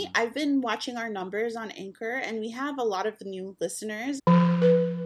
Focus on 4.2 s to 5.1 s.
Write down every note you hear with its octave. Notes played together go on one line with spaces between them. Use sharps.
F3
B4